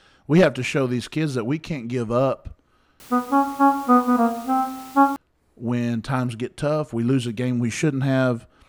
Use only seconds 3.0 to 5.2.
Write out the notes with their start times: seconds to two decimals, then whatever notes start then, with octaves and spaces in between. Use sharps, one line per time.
3.12 B3
3.32 C#4
3.60 C#4
3.88 B3
4.07 B3
4.17 A#3
4.46 C4
4.96 C#4